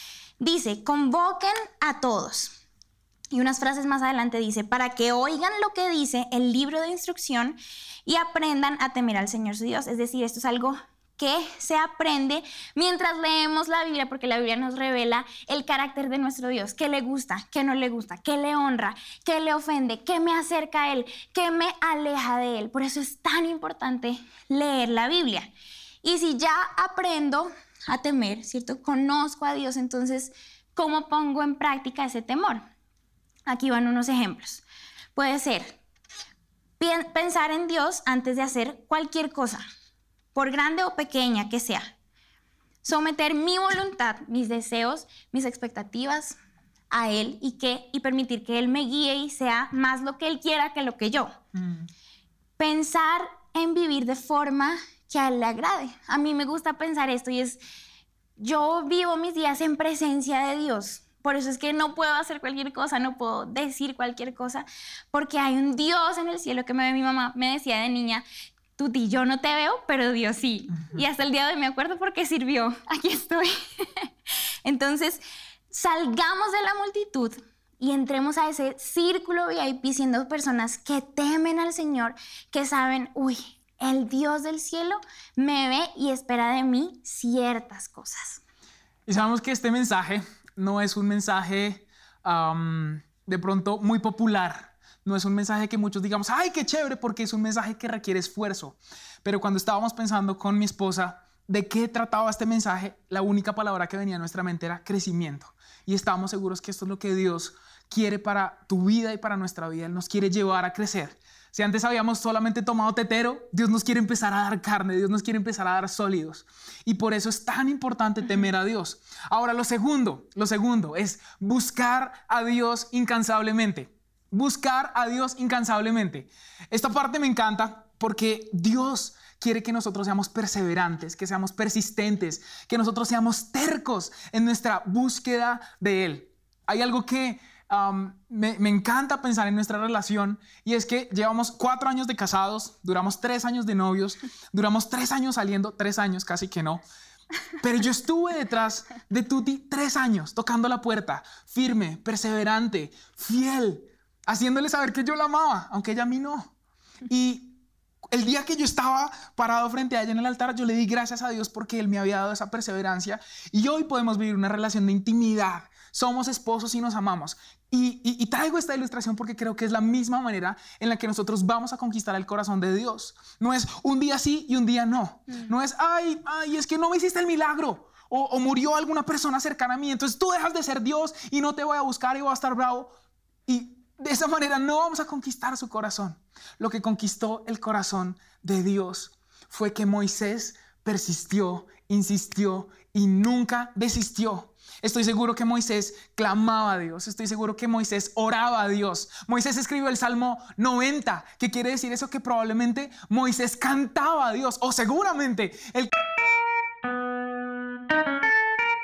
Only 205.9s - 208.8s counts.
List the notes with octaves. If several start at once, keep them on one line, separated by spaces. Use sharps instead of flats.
E5
A#4
B3
D#4
C#4
A4
A#4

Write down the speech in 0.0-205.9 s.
Dice, convoquen a todos. Y unas frases más adelante dice, para que oigan lo que dice el libro de instrucción y aprendan a temer al Señor su Dios. Es decir, esto es algo que se aprende mientras leemos la Biblia, porque la Biblia nos revela el carácter de nuestro Dios, qué le gusta, qué no le gusta, qué le honra, qué le ofende, qué me acerca a Él, qué me aleja de Él. Por eso es tan importante leer la Biblia. Y si ya aprendo a temer, ¿cierto? Conozco a Dios, entonces, ¿cómo pongo en práctica ese temor? Aquí van unos ejemplos. Puede ser pensar en Dios antes de hacer cualquier cosa por grande o pequeña que sea. Someter mi voluntad, mis deseos, mis expectativas a Él y, que, y permitir que Él me guíe y sea más lo que Él quiera que lo que yo. Mm. Pensar en vivir de forma que a Él le agrade. A mí me gusta pensar esto y es, yo vivo mis días en presencia de Dios. Por eso es que no puedo hacer cualquier cosa, no puedo decir cualquier cosa, porque hay un Dios en el cielo que me, mi mamá me decía de niña, Tuti, yo no te veo, pero Dios sí. Y hasta el día de hoy me acuerdo porque sirvió. Aquí estoy. Entonces, salgamos de la multitud y entremos a ese círculo VIP siendo personas que temen al Señor, que saben, uy, el Dios del cielo me ve y espera de mí ciertas cosas. Y sabemos que este mensaje no es un mensaje de pronto muy popular no es un mensaje que muchos digamos, ay, qué chévere, porque es un mensaje que requiere esfuerzo. Pero cuando estábamos pensando con mi esposa de qué trataba este mensaje, la única palabra que venía a nuestra mente era crecimiento. Y estábamos seguros que esto es lo que Dios quiere para tu vida y para nuestra vida. Él nos quiere llevar a crecer. Si antes habíamos solamente tomado tetero, Dios nos quiere empezar a dar carne, Dios nos quiere empezar a dar sólidos. Y por eso es tan importante temer a Dios. Ahora, lo segundo, lo segundo es buscar a Dios incansablemente. Buscar a Dios incansablemente. Esta parte me encanta porque Dios quiere que nosotros seamos perseverantes, que seamos persistentes, que nosotros seamos tercos en nuestra búsqueda de Él. Hay algo que um, me, me, encanta pensar en nuestra relación y es que llevamos cuatro años de casados, duramos tres años de novios, duramos tres años saliendo, tres años casi que no. Pero yo estuve detrás de Tuti tres años, tocando la puerta, firme, perseverante, fiel, haciéndole saber que yo la amaba, aunque ella a mí no. Y el día que yo estaba parado frente a ella en el altar, yo le di gracias a Dios porque Él me había dado esa perseverancia y hoy podemos vivir una relación de intimidad. Somos esposos y nos amamos. Y, traigo esta ilustración porque creo que es la misma manera en la que nosotros vamos a conquistar el corazón de Dios. No es un día sí y un día no. Mm. No es, ay, ay, es que no me hiciste el milagro. O, o murió alguna persona cercana a mí. Entonces tú dejas de ser Dios y no te voy a buscar y voy a estar bravo. Y de esa manera no vamos a conquistar su corazón. Lo que conquistó el corazón de Dios fue que Moisés persistió, insistió y nunca desistió. Estoy seguro que Moisés clamaba a Dios, estoy seguro que Moisés oraba a Dios. Moisés escribió el Salmo 90, que quiere decir eso que probablemente Moisés cantaba a Dios, o seguramente él